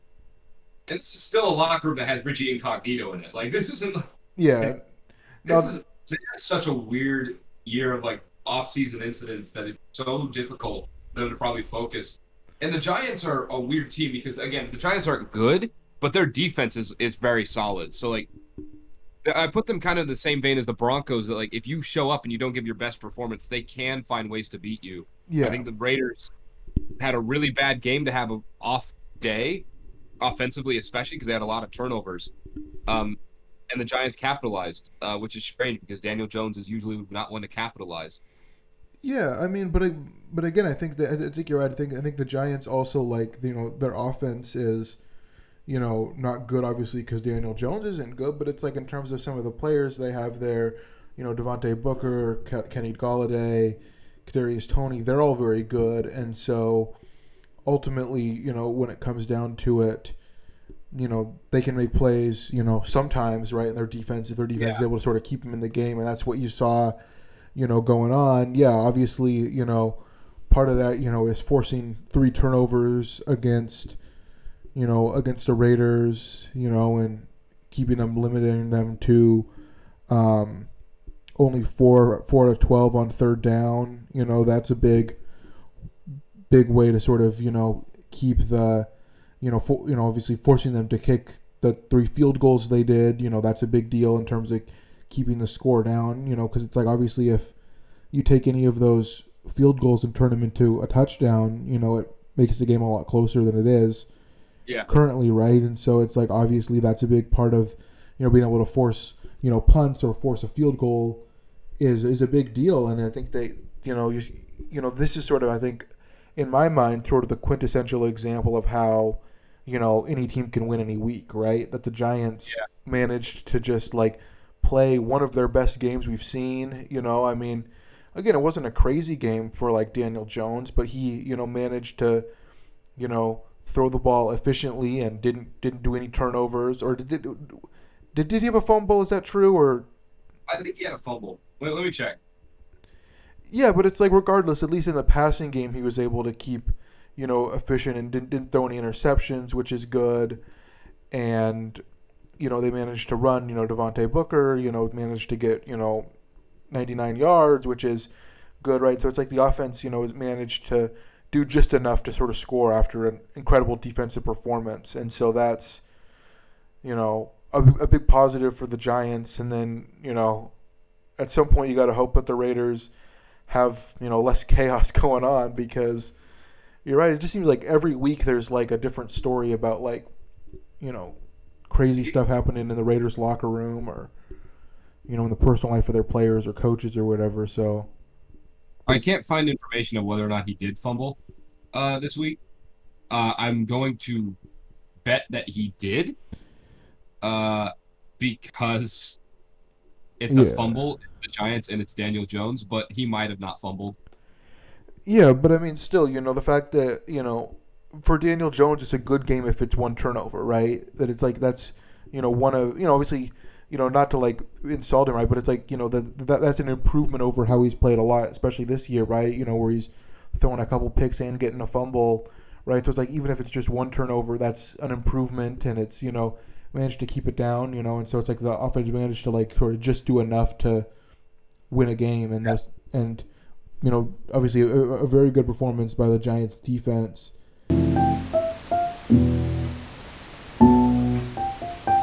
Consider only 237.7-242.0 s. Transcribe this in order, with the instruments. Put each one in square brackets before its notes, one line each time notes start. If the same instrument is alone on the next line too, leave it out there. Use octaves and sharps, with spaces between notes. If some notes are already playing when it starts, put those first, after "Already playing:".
Already playing: [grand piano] F1 F2 E3
G5
E5
F5
E2 B2 B3
B1 B2 B3 A5
G5
F5
G5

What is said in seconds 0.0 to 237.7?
And this is still a locker room that has Richie Incognito in it. Like this isn't yeah. this Now- is they had such a weird year of like off-season incidents that it's so difficult them to probably focus. And the Giants are a weird team because again, the Giants aren't good, but their defense is is very solid. So like I put them kind of in the same vein as the Broncos that like if you show up and you don't give your best performance, they can find ways to beat you. Yeah, I think the Raiders had a really bad game to have an off day, offensively, especially because they had a lot of turnovers. Um, and the Giants capitalized, uh, which is strange because Daniel Jones is usually not one to capitalize. Yeah, I mean, but I, but again, I think that I think you're right. I think I think the Giants also like you know their offense is, you know, not good obviously because Daniel Jones isn't good, but it's like in terms of some of the players they have there, you know, Devontae Booker, Ke- Kenny Golladay, Kadarius Toney, they're all very good, and so ultimately, you know, when it comes down to it, you know, they can make plays, you know, sometimes right, and their defense, if their defense is able to sort of keep them in the game, and that's what you saw you know, going on, yeah, obviously, you know, part of that, you know, is forcing three turnovers against, you know, against the Raiders, you know, and keeping them, limiting them to um, only four, four of twelve on third down. You know, that's a big, big way to sort of, you know, keep the, you know, for, you know, obviously forcing them to kick the three field goals they did. You know, that's a big deal in terms of keeping the score down, you know, because it's like obviously if you take any of those field goals and turn them into a touchdown, you know, it makes the game a lot closer than it is Yeah. currently, right? And so it's like obviously that's a big part of, you know, being able to force, you know, punts or force a field goal is is a big deal. And I think they, you know, you, you know, this is sort of I think in my mind sort of the quintessential example of how you know any team can win any week, right? That the Giants Yeah. managed to just like play one of their best games we've seen. You know, I mean, again, it wasn't a crazy game for like Daniel Jones, but he, you know, managed to, you know, throw the ball efficiently and didn't didn't do any turnovers. Or did did did, he have a fumble? Is that true? Or I think he had a fumble. Wait, let me check. yeah, but it's like regardless, at least in the passing game, he was able to keep, you know, efficient and didn't, didn't throw any interceptions, which is good. And you know, they managed to run, you know, Devontae Booker, you know, managed to get, you know, 99 yards, which is good, right? So it's like the offense, you know, has managed to do just enough to sort of score after an incredible defensive performance. And so that's, you know, a, a big positive for the Giants. And then, you know, at some point you got to hope that the Raiders have, you know, less chaos going on because you're right. It just seems like every week there's like a different story about like, you know, crazy stuff happening in the Raiders locker room or, you know, in the personal life of their players or coaches or whatever. So I can't find information of whether or not he did fumble uh, this week. Uh, I'm going to bet that he did uh, because it's Yeah. a fumble, the Giants, and it's Daniel Jones, but he might have not fumbled. Yeah, but I mean, still, you know, the fact that you know, for Daniel Jones, it's a good game if it's one turnover, right? That it's like that's you know one of you know obviously you know not to like insult him, right? But it's like you know that that that's an improvement over how he's played a lot, especially this year, right? You know where he's throwing a couple picks and getting a fumble, right? So it's like even if it's just one turnover, that's an improvement, and it's you know managed to keep it down, you know, and so it's like the offense managed to like sort of just do enough to win a game, and those and you know, obviously a, a very good performance by the Giants defense.